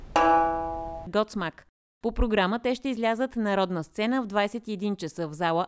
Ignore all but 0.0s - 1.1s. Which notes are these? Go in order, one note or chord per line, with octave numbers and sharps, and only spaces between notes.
E3